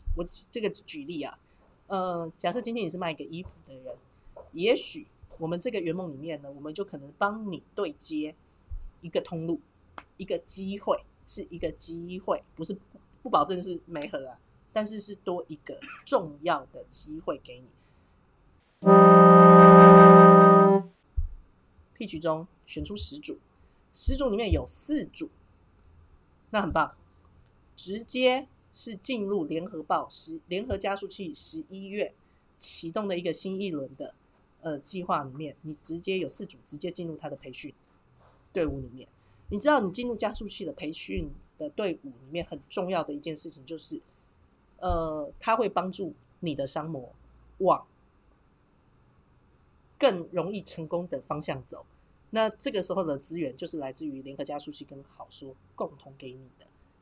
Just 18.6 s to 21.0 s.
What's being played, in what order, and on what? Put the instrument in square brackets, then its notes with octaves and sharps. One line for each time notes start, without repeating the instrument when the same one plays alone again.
[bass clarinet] F3 [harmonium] G3 [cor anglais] D#4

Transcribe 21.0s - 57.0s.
P 局中选出十组，十组里面有四组，那很棒，直接是进入联合报十联合加速器十一月启动的一个新一轮的呃计划里面，你直接有四组直接进入他的培训队伍里面。你知道，你进入加速器的培训的队伍里面很重要的一件事情就是，呃，他会帮助你的商模往更容易成功的方向走。那这个时候的资源就是来自于联合加速器跟好说共同给你的，